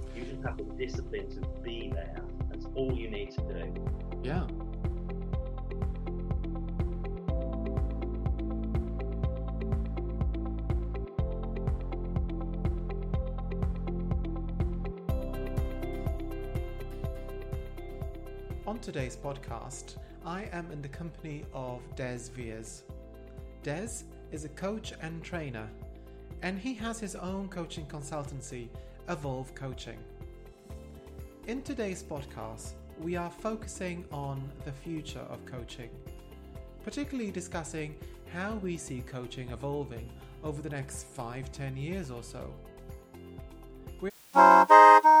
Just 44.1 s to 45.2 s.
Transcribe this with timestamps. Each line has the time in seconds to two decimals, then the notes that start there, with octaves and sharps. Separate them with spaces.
44.35 F#3 C#4 E4 C5
44.69 D#4 G#4 C5 D#5
45.04 D#4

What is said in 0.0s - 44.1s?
You just have the discipline to be there. That's all you need to do. Yeah today's podcast, I am in the company of Des Viers. Des is a coach and trainer, and he has his own coaching consultancy, Evolve Coaching. In today's podcast, we are focusing on the future of coaching, particularly discussing how we see coaching evolving over the next 5 10 years or so. We